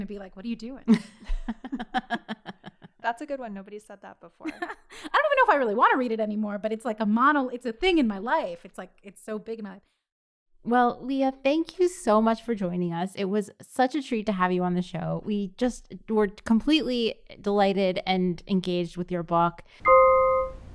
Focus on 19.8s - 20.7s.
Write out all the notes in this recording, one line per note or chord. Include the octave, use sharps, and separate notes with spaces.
C5 C6 D#6 C7